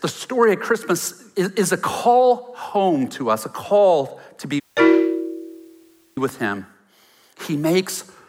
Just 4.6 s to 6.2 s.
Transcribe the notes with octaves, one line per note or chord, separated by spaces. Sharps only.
E4 F#4 A#4 D5